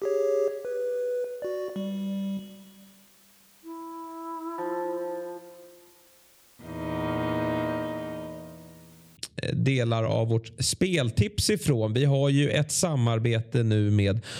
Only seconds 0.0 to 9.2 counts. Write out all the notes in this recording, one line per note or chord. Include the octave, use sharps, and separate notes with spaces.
G4 G#4 C#5
B4
F#4 D5
G3
E4
F3
E2 A#2 D#4